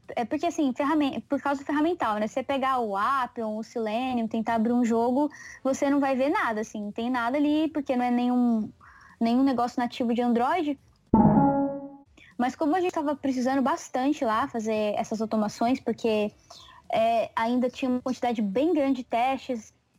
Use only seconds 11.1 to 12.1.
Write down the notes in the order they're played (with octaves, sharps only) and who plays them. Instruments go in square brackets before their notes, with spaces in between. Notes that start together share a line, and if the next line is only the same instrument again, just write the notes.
[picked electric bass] A3
G#3
D#3
G#3
C#4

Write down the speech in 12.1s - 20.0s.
Mas como a gente estava precisando bastante lá fazer essas automações, porque é, ainda tinha uma quantidade bem grande de testes